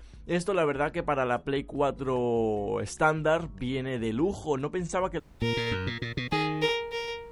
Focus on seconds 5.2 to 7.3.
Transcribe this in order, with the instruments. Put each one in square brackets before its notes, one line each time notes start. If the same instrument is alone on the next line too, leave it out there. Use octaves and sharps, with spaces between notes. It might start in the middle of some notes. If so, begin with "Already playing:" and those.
[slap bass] A#2 [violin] A#4
[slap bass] A#2
F#2
A#2
A#2
B2
[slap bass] D#3 [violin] G#4
[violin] A#4
A#4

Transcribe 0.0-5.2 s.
Esto la verdad que para la Play 4 estándar viene de lujo, no pensaba que